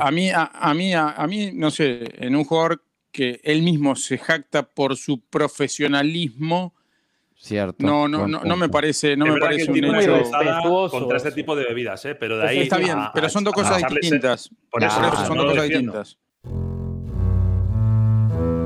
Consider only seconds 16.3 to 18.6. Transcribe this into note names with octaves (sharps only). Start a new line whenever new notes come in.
F1
A#1 F#2
A2
E2 E3